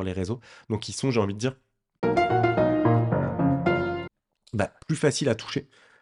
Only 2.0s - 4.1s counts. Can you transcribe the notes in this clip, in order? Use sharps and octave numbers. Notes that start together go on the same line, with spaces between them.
B1 A#3 A#4
F4 F5
A#2 F#4 F#5
F4 F5
B1 D#4 D#5
A#2
F#1
F2 C#3
F#1 F4 F5